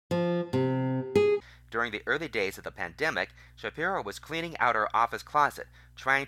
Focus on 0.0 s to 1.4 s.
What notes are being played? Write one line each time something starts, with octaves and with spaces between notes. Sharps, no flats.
F3
C3
G#4